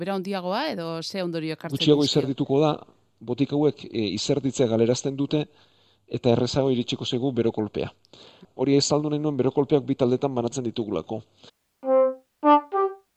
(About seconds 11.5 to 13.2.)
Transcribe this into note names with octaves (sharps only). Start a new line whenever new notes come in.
C4
D4
G4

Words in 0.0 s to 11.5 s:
bera ondiagoa edo ze ondorio ekartzen Gutxiago izerdituko da, botik hauek e, izerditzea galerazten dute, eta errezago iritsiko zegu berokolpea. Hori ez saldu nahi nuen berokolpeak bitaldetan banatzen ditugulako.